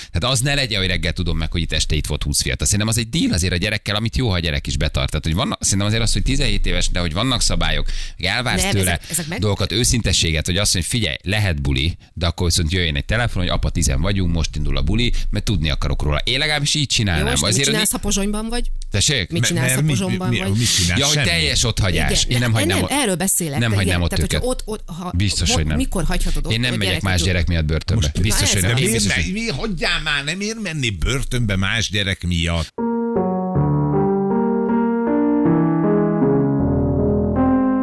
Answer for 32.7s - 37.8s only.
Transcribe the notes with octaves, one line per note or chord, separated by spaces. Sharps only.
A#3
F#3
D2
G3
A#3
A#3
D4
E3
G#3
C#3
E1
G#3
C4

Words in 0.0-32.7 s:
Tehát az ne legyen, hogy reggel tudom meg, hogy itt este itt volt 20 fiatal. Szerintem az egy díl azért a gyerekkel, amit jó, ha a gyerek is betart. Tehát, hogy vannak, szerintem azért az, hogy 17 éves, de hogy vannak szabályok, meg elvársz Nem, tőle ezek- ezek meg- dolgokat, őszintességet, hogy azt mondja, hogy figyelj, lehet buli, de akkor viszont jöjjön egy telefon, hogy apa tizen vagyunk, most indul a buli, mert tudni akarok róla. Én legalábbis így Jó, csinálnám. te mit azért, csinálsz, ha Pozsonyban vagy? Tessék? Mit csinálsz, mert ha mi- Pozsonyban mi- vagy? mit csinálsz? Ja, hogy teljes otthagyás. Igen. Én nem hagynám nem, ott. erről beszélek. Nem hagynám ott őket. Ott, ott, Biztos, hogy nem. Mikor hagyhatod ott Én nem megyek más hogy- gyerek miatt börtönbe. Biztos, hogy nem. az. Én Miért, biztos, me, hogy- mi, hagyjál már, nem ér menni börtönbe más gyerek miatt.